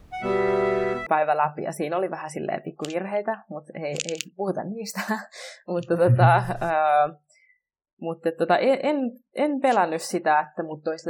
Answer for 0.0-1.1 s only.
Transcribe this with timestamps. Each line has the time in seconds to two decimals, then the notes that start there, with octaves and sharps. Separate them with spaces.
0.12 F#5
0.21 B2 G3 B3 E5